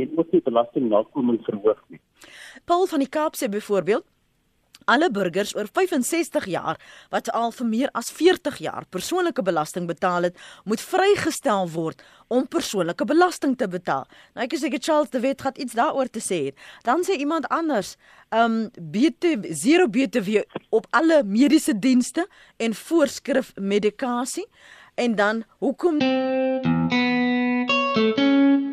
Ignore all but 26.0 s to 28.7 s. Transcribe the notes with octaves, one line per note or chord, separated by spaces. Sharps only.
C4
E2
B3
C#5
A3
C#4